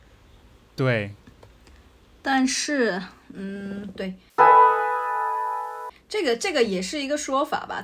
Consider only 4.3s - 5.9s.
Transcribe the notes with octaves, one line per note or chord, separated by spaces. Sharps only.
A4 B4 D#5 G#5